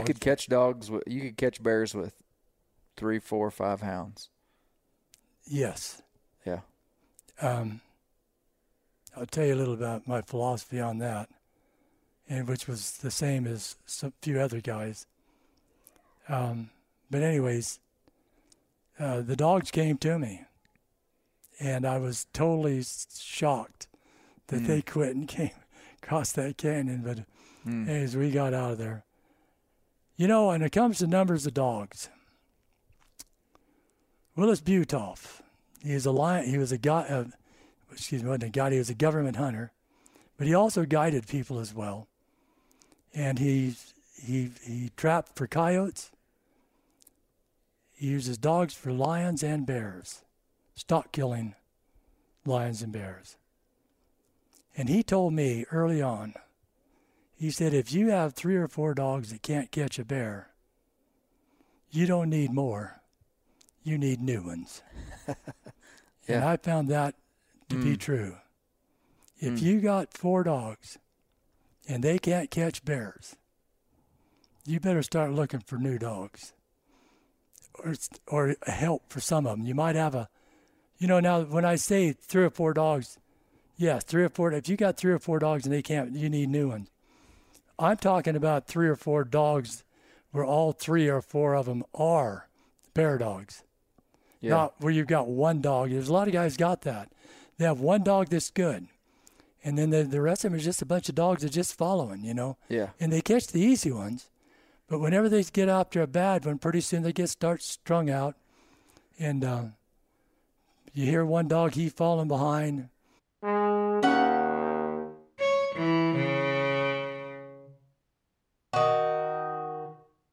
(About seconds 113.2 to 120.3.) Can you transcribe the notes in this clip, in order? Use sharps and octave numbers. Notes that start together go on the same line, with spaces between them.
G#3
D#2 C#4 F#5
C#5
E3
C#3
D#3 F#4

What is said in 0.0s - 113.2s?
you could catch dogs with you could catch bears with three, four, five hounds. yes. Yeah. Um, I'll tell you a little about my philosophy on that, and which was the same as a few other guys. Um, but anyways, uh, the dogs came to me, and I was totally shocked that they quit and came across that canyon. But as we got out of there, you know, when it comes to numbers of dogs, Willis Butolph, he was a lion, he was a guy. Uh, excuse me, wasn't a guide. He was a government hunter, but he also guided people as well. And he he he trapped for coyotes. He uses dogs for lions and bears, stock killing lions and bears. And he told me early on, he said, if you have three or four dogs that can't catch a bear, you don't need more. You need new ones. yeah. And I found that to be hmm. true. If hmm. you got four dogs and they can't catch bears, you better start looking for new dogs or, or help for some of them. You might have a, you know, now when I say three or four dogs, yes, three or four, if you got three or four dogs and they can't, you need new ones. I'm talking about three or four dogs where all three or four of them are bear dogs Yeah. not where you've got one dog. There's a lot of guys got that. They have one dog that's good, and then the, the rest of them is just a bunch of dogs that just following, you know. Yeah. And they catch the easy ones, but whenever they get after a bad one, pretty soon they get start strung out, and uh, you hear one dog he falling behind,